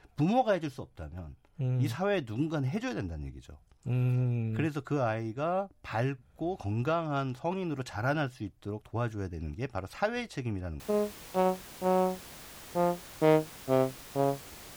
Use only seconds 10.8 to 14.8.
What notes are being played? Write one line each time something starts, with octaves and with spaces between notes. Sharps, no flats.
G#3
F#3
F#3
F3
D#3
C3
C#3